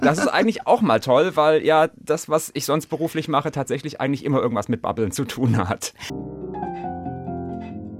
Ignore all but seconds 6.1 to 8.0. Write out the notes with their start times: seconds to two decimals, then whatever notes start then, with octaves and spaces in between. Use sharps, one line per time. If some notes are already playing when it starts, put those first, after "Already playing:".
Already playing: C2 D#3 D4
6.19 C3
6.41 F#3
6.54 G#5
6.62 F3 G5
6.84 F2 F#5
7.05 C3 F#5
7.27 F2 F5
7.49 A3 F5
7.71 G#2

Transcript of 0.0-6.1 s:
Das ist eigentlich auch mal toll, weil ja das, was ich sonst beruflich mache, tatsächlich eigentlich immer irgendwas mit Babbeln zu tun hat.